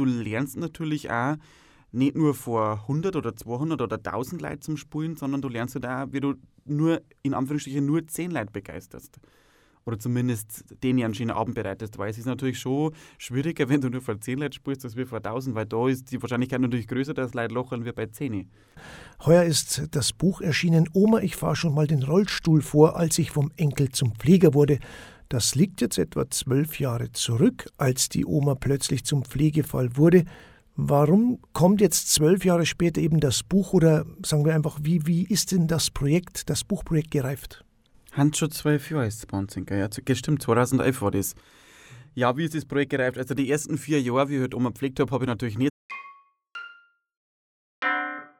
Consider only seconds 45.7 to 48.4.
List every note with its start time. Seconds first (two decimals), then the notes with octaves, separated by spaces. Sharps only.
45.90 C#6 C7 D#7
46.55 F6 F7
47.82 C4 D4 C5 F#5 B5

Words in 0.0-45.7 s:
du lernst natürlich auch, nicht nur vor 100 oder 200 oder 1000 Leuten zum Spulen, sondern du lernst halt auch, wie du nur, in Anführungsstrichen, nur 10 Leute begeisterst. Oder zumindest den einen schönen Abend bereitest, weil es ist natürlich schon schwieriger, wenn du nur vor 10 Leuten spielst, als wir vor 1000, weil da ist die Wahrscheinlichkeit natürlich größer, dass Leute lochern wie bei 10. Heuer ist das Buch erschienen Oma, ich fahre schon mal den Rollstuhl vor, als ich vom Enkel zum Pfleger wurde. Das liegt jetzt etwa zwölf Jahre zurück, als die Oma plötzlich zum Pflegefall wurde. Warum kommt jetzt zwölf Jahre später eben das Buch oder sagen wir einfach, wie, wie ist denn das Projekt, das Buchprojekt gereift? Hans schon zwölf Jahre ist es ja, stimmt, 2011 war das. Ja, wie ist das Projekt gereift? Also die ersten vier Jahre, wie ich halt Oma gepflegt habe, habe ich natürlich nie